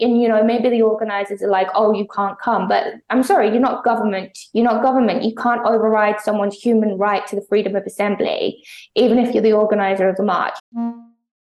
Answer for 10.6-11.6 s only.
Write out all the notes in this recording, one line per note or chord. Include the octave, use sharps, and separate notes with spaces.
A#3